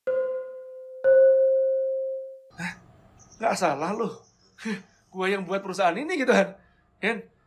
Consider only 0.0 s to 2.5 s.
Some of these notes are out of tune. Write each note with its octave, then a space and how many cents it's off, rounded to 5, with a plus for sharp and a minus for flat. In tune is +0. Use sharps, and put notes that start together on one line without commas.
C5 -20
C5 +25